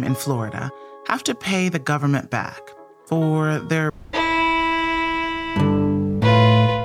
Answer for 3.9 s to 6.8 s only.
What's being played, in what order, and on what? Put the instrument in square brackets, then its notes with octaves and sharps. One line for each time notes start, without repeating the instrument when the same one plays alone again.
[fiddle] E4
[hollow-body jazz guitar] G2 D3
[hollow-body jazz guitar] A2 [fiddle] F4 B4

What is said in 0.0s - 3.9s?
in Florida have to pay the government back for their